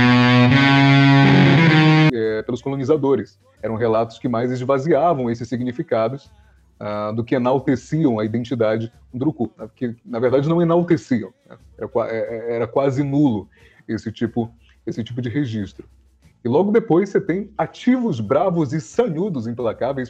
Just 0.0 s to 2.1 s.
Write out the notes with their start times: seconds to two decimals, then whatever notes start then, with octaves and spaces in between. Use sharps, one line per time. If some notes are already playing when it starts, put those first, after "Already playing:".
Already playing: B2
0.50 C#3
1.24 G3
1.34 F#3
1.45 F3
1.56 E3
1.67 D#3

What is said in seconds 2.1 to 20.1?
eh, pelos colonizadores. Eram relatos que mais esvaziavam esses significados ah, do que enalteciam a identidade do Druku. né? Que, na verdade, não enalteciam. né? Era, eh, eh, era quase nulo esse tipo, esse tipo de registro. E logo depois você tem ativos, bravos e sanhudos implacáveis